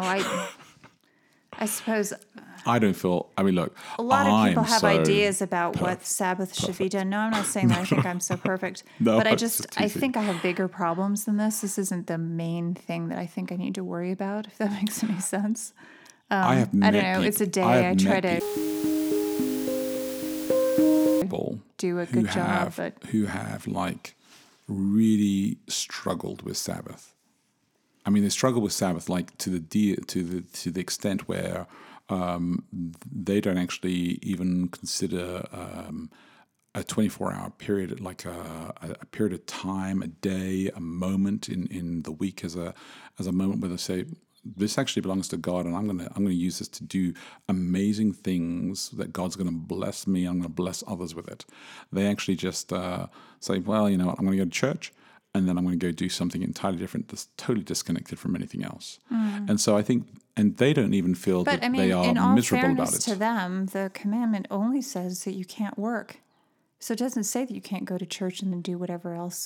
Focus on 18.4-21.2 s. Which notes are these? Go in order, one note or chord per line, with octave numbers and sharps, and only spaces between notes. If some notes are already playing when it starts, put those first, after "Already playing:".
Already playing: G#4
D#4
D#4
G#4
C4
C5
C5
D#4
C5
D#4
C5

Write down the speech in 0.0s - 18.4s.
I I suppose I don't feel. I mean, look, a lot of people I'm have so ideas about what Sabbath should be done. No, I'm not saying that I think I'm so perfect, No, but I just I think I have bigger problems than this. This isn't the main thing that I think I need to worry about. If that makes any sense. I have Um, I don't know, peop- it's a day I, have I try to